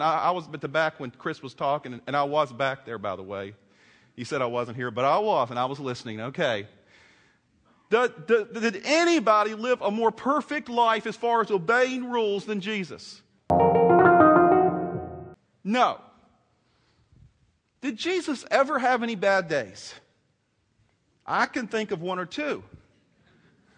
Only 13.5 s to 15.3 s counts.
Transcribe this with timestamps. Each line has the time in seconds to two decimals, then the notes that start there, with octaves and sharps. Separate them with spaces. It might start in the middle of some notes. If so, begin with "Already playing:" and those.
Already playing: F2 D#3 F#3
13.60 A#4
13.75 A#4
13.90 F4
13.99 F#4
14.05 F4
14.20 D#4
14.36 F4
14.52 F#4